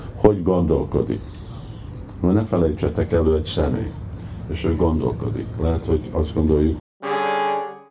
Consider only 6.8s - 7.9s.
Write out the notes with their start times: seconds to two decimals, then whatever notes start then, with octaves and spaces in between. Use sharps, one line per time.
7.02 D3 G3 C#4 G#4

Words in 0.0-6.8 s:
hogy gondolkodik. Mert ne felejtsetek elő egy személy és ő gondolkodik. Lehet, hogy azt gondoljuk,